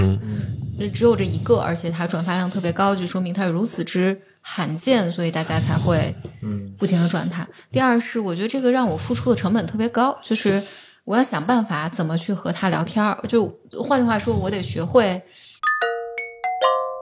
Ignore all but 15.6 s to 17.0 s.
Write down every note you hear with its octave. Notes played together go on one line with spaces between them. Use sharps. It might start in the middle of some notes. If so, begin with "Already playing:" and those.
D#6 A6
A#4 F5 F#6
C#7
F#5
C5 D#5 F5 C6 D6